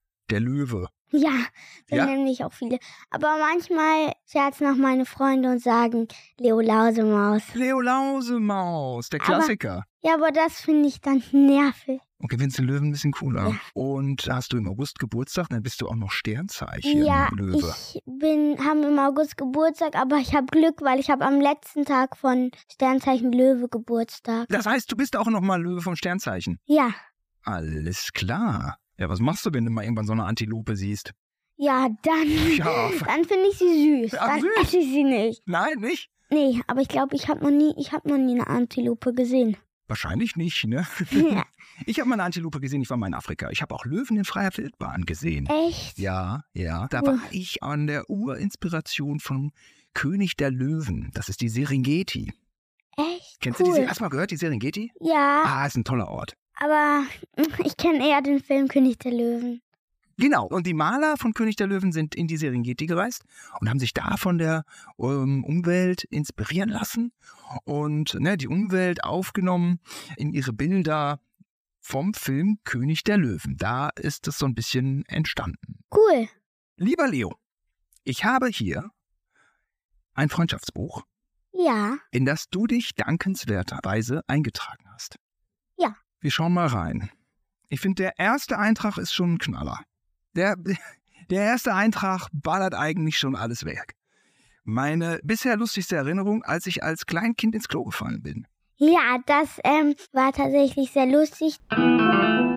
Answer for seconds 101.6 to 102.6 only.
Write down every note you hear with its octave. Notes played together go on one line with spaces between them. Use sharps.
A3
E3 B3
A3
F4
G3
A3
B3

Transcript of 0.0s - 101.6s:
der Löwe. Ja, dann Ja? mich auch viele. Aber manchmal scherzen auch meine Freunde und sagen Leo Lausemaus. Leo Lausemaus, der Aber- Klassiker. Ja, aber das finde ich dann nervig. Okay, findest du den Löwen ein bisschen cooler. Ja. Und hast du im August Geburtstag, dann bist du auch noch Sternzeichen Ja, Löwe. ich bin, haben im August Geburtstag, aber ich habe Glück, weil ich habe am letzten Tag von Sternzeichen Löwe Geburtstag. Das heißt, du bist auch noch mal Löwe vom Sternzeichen. Ja, Alles klar. Ja, was machst du, wenn du mal irgendwann so eine Antilope siehst? ja, dann, Ja. dann finde ich sie süß. Ach, dann süß. esse ich sie nicht. Nein, nicht? Nee, aber ich glaube, ich habe noch nie, ich habe noch nie eine Antilope gesehen. Wahrscheinlich nicht, ne? Ja. Ich habe mal eine Antilope gesehen, ich war mal in Afrika. Ich habe auch Löwen in freier Wildbahn gesehen. Echt? Ja, ja. Da Cool. war ich an der Urinspiration von König der Löwen. Das ist die Serengeti. Echt? Kennst cool. du die? Hast du mal gehört, die Serengeti? Ja, Ah, ist ein toller Ort. Aber ich kenne eher den Film König der Löwen. Genau. Und die Maler von König der Löwen sind in die Serengeti gereist und haben sich da von der ähm, Umwelt inspirieren lassen und ne, die Umwelt aufgenommen in ihre Bilder vom Film König der Löwen. Da ist es so ein bisschen entstanden. Cool. Lieber Leo, ich habe hier ein Freundschaftsbuch, Ja, in das du dich dankenswerterweise eingetragen hast. Wir schauen mal rein. Ich finde, der erste Eintrag ist schon ein Knaller. Der, der erste Eintrag ballert eigentlich schon alles weg. Meine bisher lustigste Erinnerung, als ich als Kleinkind ins Klo gefallen bin. ja, das ähm, war tatsächlich sehr lustig.